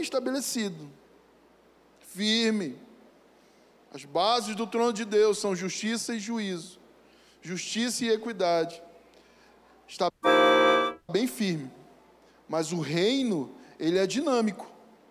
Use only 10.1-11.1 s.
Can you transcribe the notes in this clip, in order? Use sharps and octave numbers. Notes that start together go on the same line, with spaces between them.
D#2 F3 A#3 D#4 E4 D6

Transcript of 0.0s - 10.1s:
estabelecido, firme. As bases do trono de Deus são justiça e juízo, justiça e equidade. Está